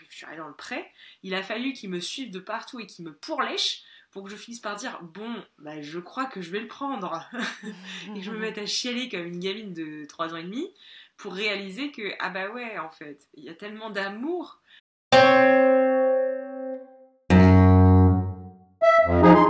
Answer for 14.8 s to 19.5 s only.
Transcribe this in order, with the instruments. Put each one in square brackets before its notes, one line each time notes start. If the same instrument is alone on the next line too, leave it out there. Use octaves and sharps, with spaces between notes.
[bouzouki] C4 C#5
[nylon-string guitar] F#2
[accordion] E5
F2
F3 D#4 G#4
C6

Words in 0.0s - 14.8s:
suis arrivée dans le pré, il a fallu qu'il me suive de partout et qu'il me pourlèche pour que je finisse par dire bon, bah, je crois que je vais le prendre. Et que je me mette à chialer comme une gamine de 3 ans et demi pour réaliser que ah bah ouais en fait il y a tellement d'amour.